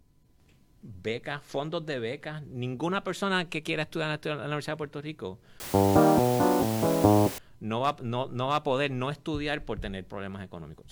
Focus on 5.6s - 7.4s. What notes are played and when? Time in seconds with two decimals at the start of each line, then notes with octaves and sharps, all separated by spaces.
5.74 G2
5.96 D#3 G3 A#3
6.17 B2
6.40 F#3 B3 D4 F4
6.61 A2
6.82 E3 G#3 C#4
7.04 G#2